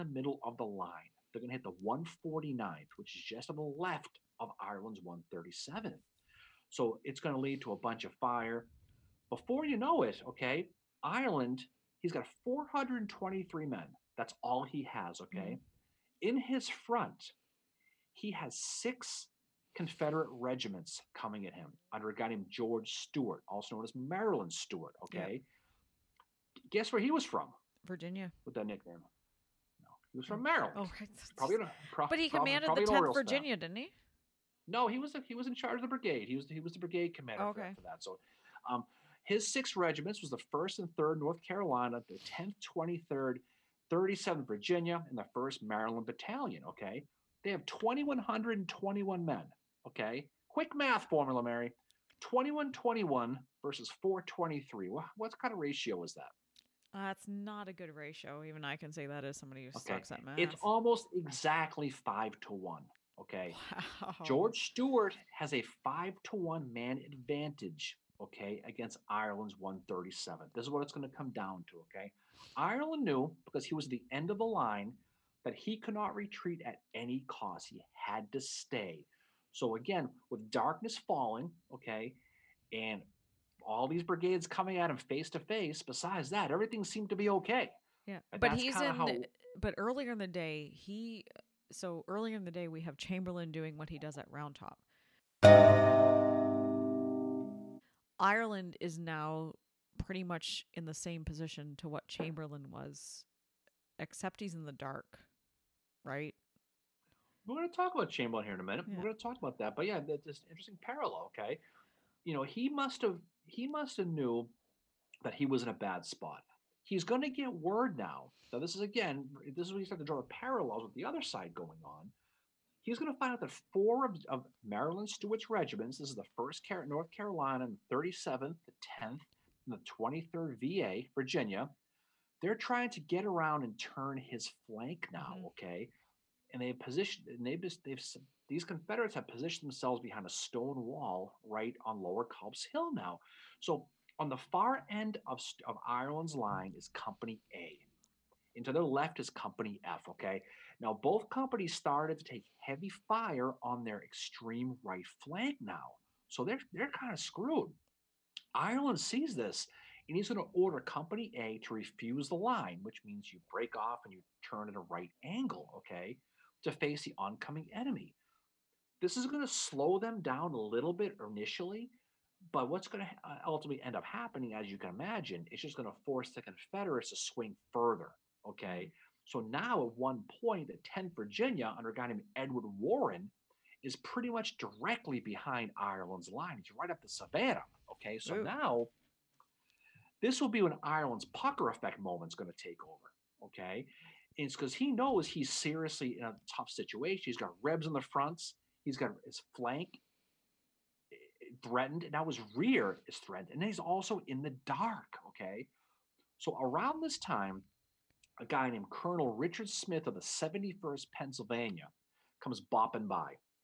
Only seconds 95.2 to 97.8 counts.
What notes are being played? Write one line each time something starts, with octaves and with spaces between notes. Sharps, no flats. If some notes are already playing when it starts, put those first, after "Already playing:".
G#2 C3 D#5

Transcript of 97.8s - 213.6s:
Ireland is now pretty much in the same position to what Chamberlain was, except he's in the dark, right? We're going to talk about Chamberlain here in a minute. Yeah. We're going to talk about that. But yeah, that's just interesting parallel. Okay, you know, he must have he must have knew that he was in a bad spot. He's going to get word now. Now, this is again, this is when you start to draw the parallels with the other side going on. He's going to find out that four of, of Maryland Steuart's regiments, this is the 1st Car- North Carolina, and 37th, the 10th, and the 23rd VA, Virginia, they're trying to get around and turn his flank now, Mhm. okay? And they positioned, and they've just, they've, these Confederates have positioned themselves behind a stone wall right on Lower Culp's Hill now. So on the far end of, of Ireland's line is Company A. And to their left is Company F. Okay. Now, both companies started to take heavy fire on their extreme right flank now. So they're, they're kind of screwed. Ireland sees this and he's going to order Company A to refuse the line, which means you break off and you turn at a right angle, okay, to face the oncoming enemy. This is going to slow them down a little bit initially, but what's going to uh, ultimately end up happening, as you can imagine, is just going to force the Confederates to swing further. Okay. So now at one point, the 10th Virginia, under a guy named Edward Warren, is pretty much directly behind Ireland's line. He's right up the Savannah. Okay. So Ooh. now this will be when Ireland's pucker effect moment is going to take over. Okay. And it's because he knows he's seriously in a tough situation. He's got Rebs in the fronts, he's got his flank eh, threatened. Now his rear is threatened. And he's also in the dark. Okay. So around this time, a guy named Colonel Richard Smith of the 71st Pennsylvania comes bopping by.